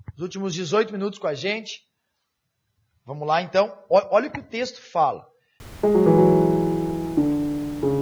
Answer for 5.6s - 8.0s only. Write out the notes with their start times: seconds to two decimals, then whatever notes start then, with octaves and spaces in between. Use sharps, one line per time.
5.83 G#3
5.95 F#3
6.06 E3
6.17 F#3
7.17 D3
7.83 C#3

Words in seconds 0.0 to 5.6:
Os últimos 18 minutos com a gente. Vamos lá então. Olha o que o texto fala.